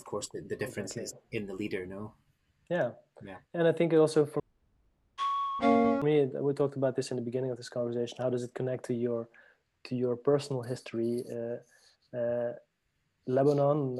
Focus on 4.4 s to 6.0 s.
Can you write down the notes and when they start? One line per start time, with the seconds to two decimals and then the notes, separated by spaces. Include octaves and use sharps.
5.19 C#6
5.62 A#3 C#4 F5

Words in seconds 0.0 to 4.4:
course the, the difference is in the leader. No. Yeah. Yeah. And I think also for